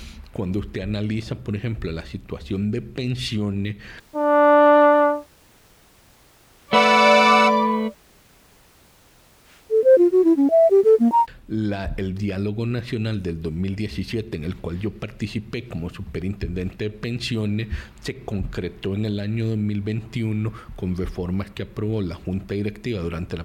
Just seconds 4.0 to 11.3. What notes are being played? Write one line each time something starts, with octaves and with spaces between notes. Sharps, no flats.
D4
A3 B4 D5 F#5 B5 D6 E6
A4
C5
F4
F#4
E4
C#4
E5
G4
A4
A#3
A#5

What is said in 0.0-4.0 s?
cuando usted analiza, por ejemplo, la situación de pensiones,